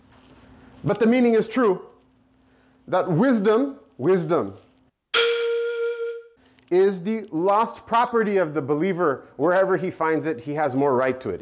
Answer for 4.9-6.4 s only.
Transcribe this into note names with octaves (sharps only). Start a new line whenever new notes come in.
A#4